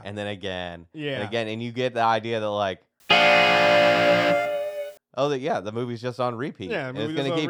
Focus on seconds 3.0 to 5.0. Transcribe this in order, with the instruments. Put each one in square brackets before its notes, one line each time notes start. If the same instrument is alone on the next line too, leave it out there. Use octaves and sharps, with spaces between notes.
[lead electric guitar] F3 D4 [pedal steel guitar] G#4 F#5 [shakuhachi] D5 [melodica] F5